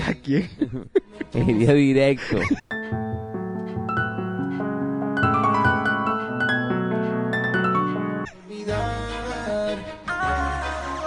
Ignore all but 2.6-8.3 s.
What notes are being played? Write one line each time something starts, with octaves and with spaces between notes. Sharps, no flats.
A3 A6
A2
A2
F#3
A3
A2
E6
A2 F#6
F#3
C#3
G#3
C#3
G#3
F#6
A2 E6
D6
G#3 C#6
B5
A2 F#6
G#3 F#6
A3 E6
B2
F#6
B2 G#6
F#3
A3
B2
B2 A6
A6
F#3 F#6
E6
D3 C#6
G#3